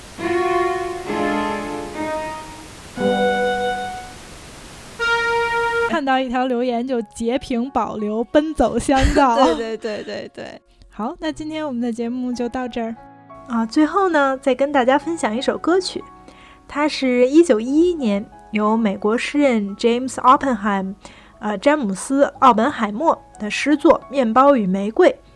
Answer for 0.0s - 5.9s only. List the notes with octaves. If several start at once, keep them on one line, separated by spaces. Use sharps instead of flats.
F4 F#4
G#3 D4 F4 G#4 A4
D#4
G3 B3 B4 F#5
A#4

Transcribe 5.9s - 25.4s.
看到一条留言就截屏保留，奔走相告。对对对对对。好，那今天我们的节目就到这儿啊。最后呢，再跟大家分享一首歌曲，它是一九一一年由美国诗人 James Oppenheim，呃，詹姆斯·奥本海默的诗作《面包与玫瑰》